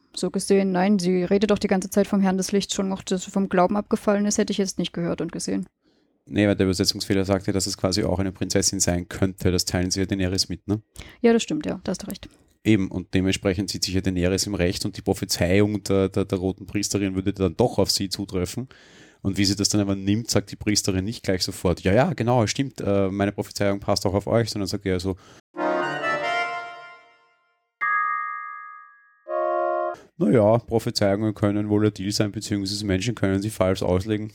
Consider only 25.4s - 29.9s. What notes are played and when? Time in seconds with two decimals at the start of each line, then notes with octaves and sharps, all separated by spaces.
25.57 D#3 F#3 B3 C#4 D#4 F4
25.81 D3 A#5 F#6
26.02 E2 B2 D5 E5 E6
26.22 A#4 F5 A#5 C6
27.81 D6 D#6 G#6 A#6 C7
29.28 F4 C#5 D#5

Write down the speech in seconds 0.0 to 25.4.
so gesehen, nein, sie redet doch die ganze Zeit vom Herrn des Lichts schon noch, dass vom Glauben abgefallen ist, hätte ich jetzt nicht gehört und gesehen. Nee, weil der Übersetzungsfehler sagt ja, dass es quasi auch eine Prinzessin sein könnte. Das teilen sie ja Daenerys mit, ne? Ja, das stimmt, ja, da hast du recht. Eben, und dementsprechend sieht sich ja Daenerys im Recht und die Prophezeiung der, der, der roten Priesterin würde dann doch auf sie zutreffen. Und wie sie das dann aber nimmt, sagt die Priesterin nicht gleich sofort, ja, ja, genau, stimmt, äh, meine Prophezeiung passt auch auf euch, sondern sagt eher so,